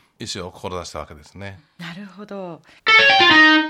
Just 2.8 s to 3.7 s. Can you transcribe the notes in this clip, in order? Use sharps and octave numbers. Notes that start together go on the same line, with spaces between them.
A4
C#5
G5
F4
D#4